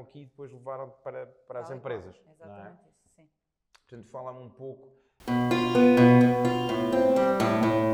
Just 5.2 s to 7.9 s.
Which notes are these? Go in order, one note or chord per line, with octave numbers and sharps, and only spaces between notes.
B2
F4
B3
B2
B2
F4
A2
C4
G3
A2
A2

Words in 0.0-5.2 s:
aqui e depois levaram para, para as empresas. Exatamente é? isso, sim. Portanto, fala-me um pouco,